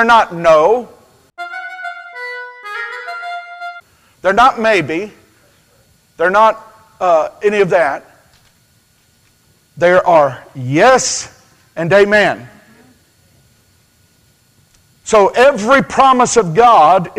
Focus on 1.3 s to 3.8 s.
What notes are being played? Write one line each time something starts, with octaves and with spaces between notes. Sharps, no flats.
F5
F#5
F#5
F5
B4
G#4
A#4
B4
F5
F5
F5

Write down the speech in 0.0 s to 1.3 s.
not no,